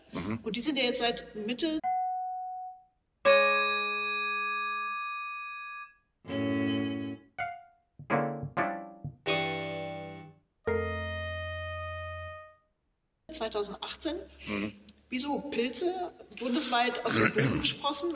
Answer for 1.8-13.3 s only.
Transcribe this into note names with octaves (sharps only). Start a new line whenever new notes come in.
F#5
G#3 C#5 D6 G#6 D#7
F#2 A2 C#4
F5 F#5
D3 A#3 C4 C#4 E4 G#4
F3 G3 C#4 D4 E4
G2 E3 G3 C#6 D#6
F2 A3 A#4 D#5 C7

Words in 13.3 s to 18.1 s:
2018 mhm. wie so Pilze bundesweit aus dem Boden gesprossen.